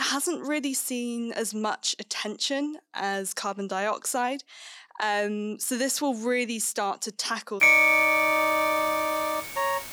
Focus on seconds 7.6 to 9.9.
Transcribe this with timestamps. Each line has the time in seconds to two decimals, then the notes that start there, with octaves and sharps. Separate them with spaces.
7.61 D#4 D5 C#7 D7
9.56 C#5 A#5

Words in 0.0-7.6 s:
hasn't really seen as much attention as carbon dioxide. Um, so this will really start to tackle